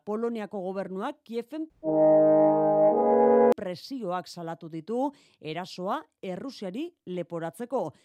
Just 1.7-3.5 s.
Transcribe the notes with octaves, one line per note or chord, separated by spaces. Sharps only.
D#3 G#3 D#4
A#3 C#4 G#4 B4